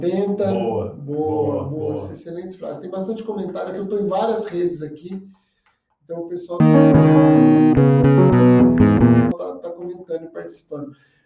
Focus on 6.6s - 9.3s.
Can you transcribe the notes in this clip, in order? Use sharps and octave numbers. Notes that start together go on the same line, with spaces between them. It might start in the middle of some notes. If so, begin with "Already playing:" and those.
Already playing: D#3 A#3
C#4
C#2 D#3
C#4
B2
B2
C#3 B3
B3
C#3
F#3
B2
B3
E2
E2 G#2
E2 A#2